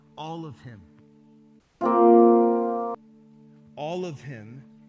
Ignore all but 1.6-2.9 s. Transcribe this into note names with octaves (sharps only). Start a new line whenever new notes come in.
A#3 C4 F4